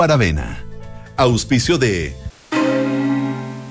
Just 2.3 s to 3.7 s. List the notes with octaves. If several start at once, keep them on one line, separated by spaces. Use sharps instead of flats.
C3 G3 A3 C#4 D#4 C5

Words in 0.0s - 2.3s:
Aravena. Auspicio de